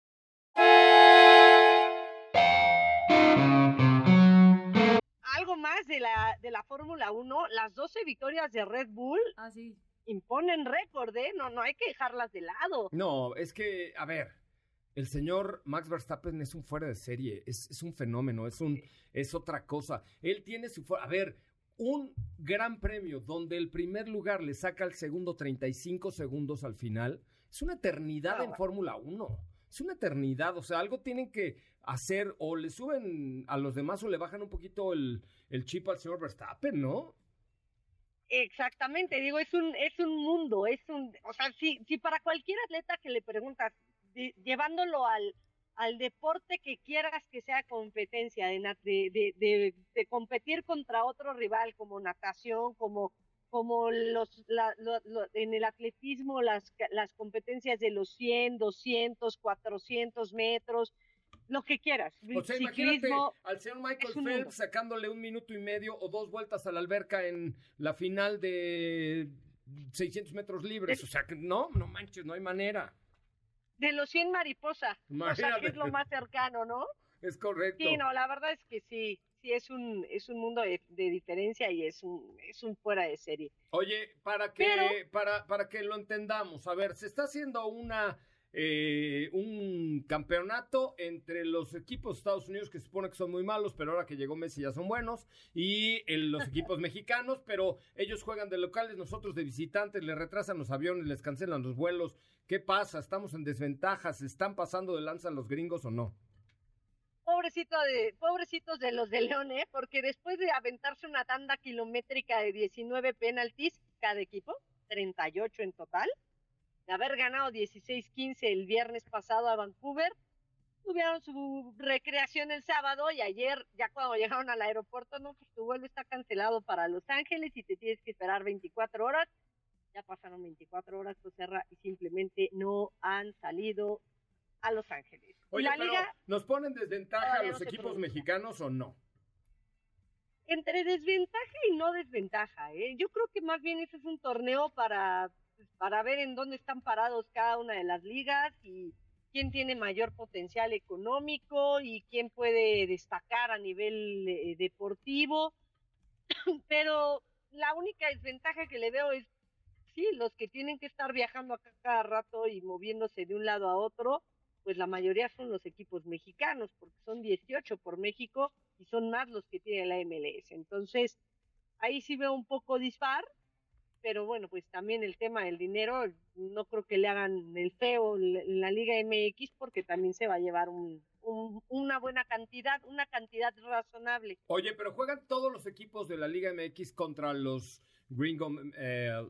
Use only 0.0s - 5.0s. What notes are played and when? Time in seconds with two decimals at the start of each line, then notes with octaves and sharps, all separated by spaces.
0.58 F4 A4 E5 F#5 G#5
2.36 F5 G5
3.10 D#4 F4
3.37 C#3
3.79 C3
4.06 F#3
4.75 A3 A#3